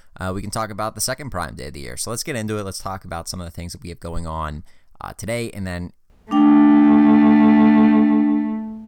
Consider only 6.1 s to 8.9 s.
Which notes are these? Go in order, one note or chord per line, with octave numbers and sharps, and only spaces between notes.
A3 D4 G5